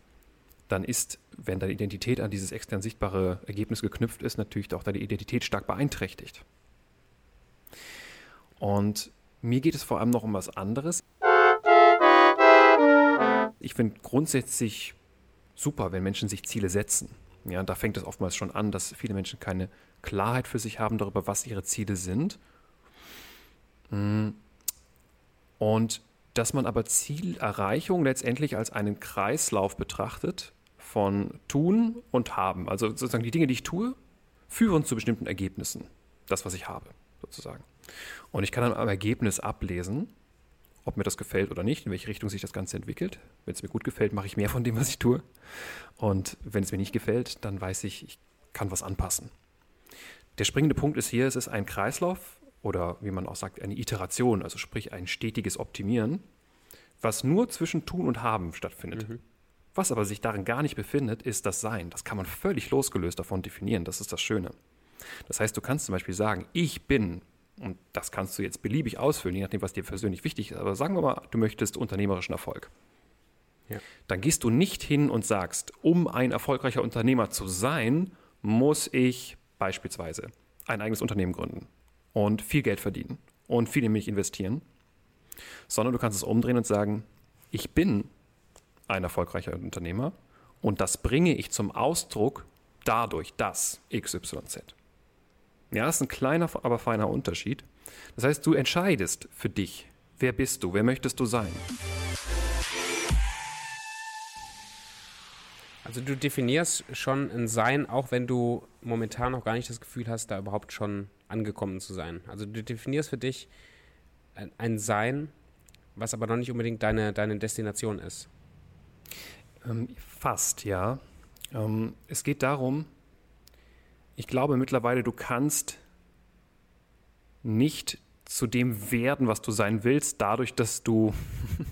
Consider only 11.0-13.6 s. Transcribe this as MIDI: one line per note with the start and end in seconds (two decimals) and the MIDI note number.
11.23 11.51 66
11.23 11.51 68
11.23 11.51 69
11.23 11.51 72
11.23 11.51 77
11.23 11.51 78
11.66 11.92 65
11.66 11.92 68
11.66 11.92 69
11.66 11.92 76
11.66 11.92 77
12.01 12.30 63
12.01 12.30 65
12.01 12.30 67
12.01 12.30 71
12.01 12.30 73
12.01 12.30 75
12.38 12.75 64
12.38 12.75 67
12.38 12.75 68
12.38 12.75 71
12.38 12.75 72
12.38 12.75 76
12.77 13.16 62
12.77 13.16 70
13.18 13.43 48
13.18 13.43 57
13.18 13.43 59